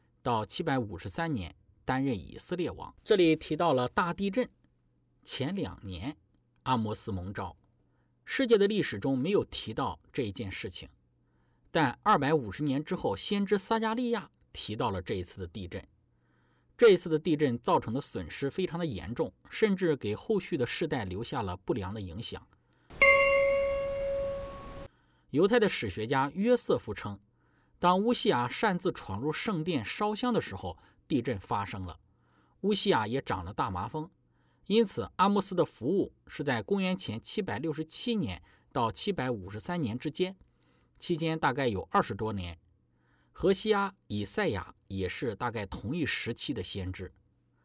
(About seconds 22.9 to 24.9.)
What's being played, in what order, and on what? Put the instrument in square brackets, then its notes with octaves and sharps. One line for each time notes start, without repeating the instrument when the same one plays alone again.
[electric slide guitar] C#5 [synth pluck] C7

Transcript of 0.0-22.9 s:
到753年 担任以色列王。这里提到了大地震前两年，阿摩斯蒙召。世界的历史中没有提到这一件事情，但二百五十年之后，先知撒加利亚提到了这一次的地震。这一次的地震造成的损失非常的严重，甚至给后续的世代留下了不良的影响。